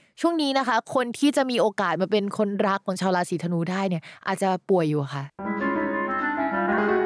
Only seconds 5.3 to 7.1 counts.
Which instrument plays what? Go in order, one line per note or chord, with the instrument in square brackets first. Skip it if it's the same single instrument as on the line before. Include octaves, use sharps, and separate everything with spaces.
[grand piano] G3
[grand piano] G#3 [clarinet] E4
[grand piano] C#4 [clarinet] F4
[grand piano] D#4 [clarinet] E4
[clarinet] F4
C4
D4
[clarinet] C#4 [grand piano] E4
[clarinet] G3 [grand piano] F4
[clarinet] G#3 [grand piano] G4
[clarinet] A3
[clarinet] G#3 [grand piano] G#4
[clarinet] A3 [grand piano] F#4